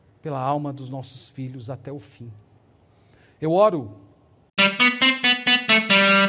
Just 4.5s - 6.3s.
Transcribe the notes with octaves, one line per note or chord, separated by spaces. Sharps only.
G3
B3
C4
B3
B3
A3
G3